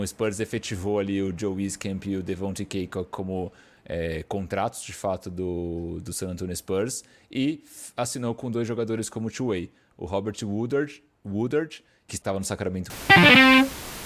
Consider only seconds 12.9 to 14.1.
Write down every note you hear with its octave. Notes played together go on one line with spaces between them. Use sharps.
G4
F3
D4
B3
C4